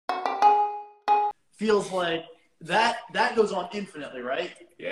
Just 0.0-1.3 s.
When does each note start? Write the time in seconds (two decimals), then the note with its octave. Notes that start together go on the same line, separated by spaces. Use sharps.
0.09 F#4
0.26 G4
0.42 G#4
1.08 G#4